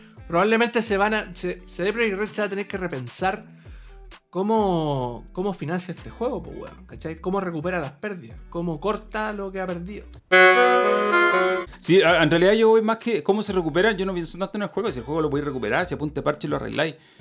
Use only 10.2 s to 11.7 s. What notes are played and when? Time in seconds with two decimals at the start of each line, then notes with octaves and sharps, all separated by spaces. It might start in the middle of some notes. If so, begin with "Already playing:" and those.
10.33 F#3
10.57 B3
10.83 G#3
11.12 F4
11.33 F#3